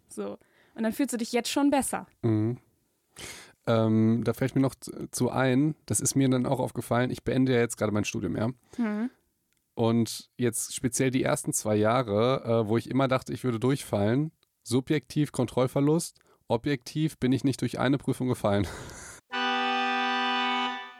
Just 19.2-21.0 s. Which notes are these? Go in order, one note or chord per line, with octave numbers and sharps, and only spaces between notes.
B3 G4 B4 F#5 A5